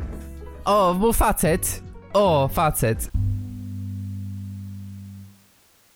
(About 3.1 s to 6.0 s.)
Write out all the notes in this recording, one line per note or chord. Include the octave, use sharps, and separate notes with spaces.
G2 B3